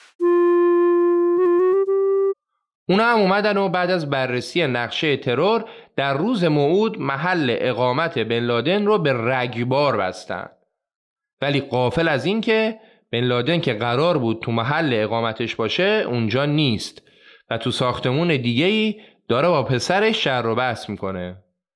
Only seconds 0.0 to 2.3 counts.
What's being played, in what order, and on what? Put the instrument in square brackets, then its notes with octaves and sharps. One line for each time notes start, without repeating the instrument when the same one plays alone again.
[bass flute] F4
F#4
F4
F#4
G4
G4